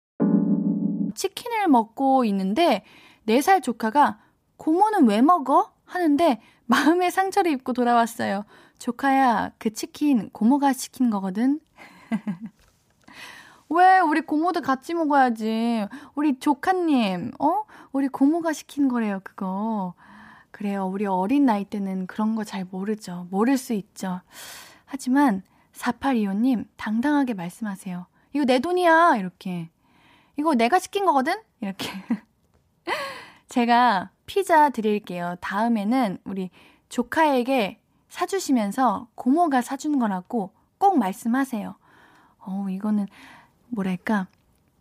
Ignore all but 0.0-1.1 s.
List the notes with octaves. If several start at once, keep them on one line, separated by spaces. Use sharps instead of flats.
F3 G3 G#3 A#3 C#4 D4